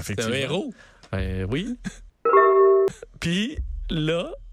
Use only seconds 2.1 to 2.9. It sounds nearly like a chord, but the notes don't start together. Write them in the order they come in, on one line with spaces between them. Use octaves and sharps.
A#4 B4 G4 E5